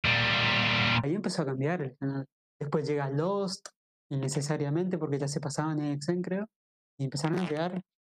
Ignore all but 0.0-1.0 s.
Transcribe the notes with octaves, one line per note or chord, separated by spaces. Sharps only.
A#2 G3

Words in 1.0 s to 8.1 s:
Ahí empezó a cambiar el canal. Después llega Lost, innecesariamente porque ya se pasaban en Exen, creo, y empezaron a de